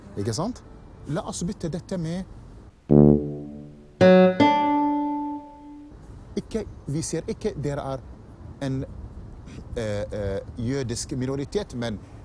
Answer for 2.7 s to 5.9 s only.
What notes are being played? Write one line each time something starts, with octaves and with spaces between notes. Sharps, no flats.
D2
F#3
D4